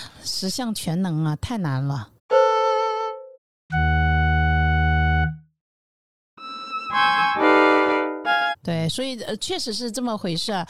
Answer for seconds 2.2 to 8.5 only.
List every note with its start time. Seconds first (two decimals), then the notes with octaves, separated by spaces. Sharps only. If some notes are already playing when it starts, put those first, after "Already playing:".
2.31 A4 B4 C5
3.72 D#2 F#5
6.40 E6
6.92 G#5 C6 C#6 E6 G6 G#6
7.37 D#4 G4 A4 B4 D5 F5
8.24 F5 G#5 G#6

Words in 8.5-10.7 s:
对，所以呃，确实是这么回事。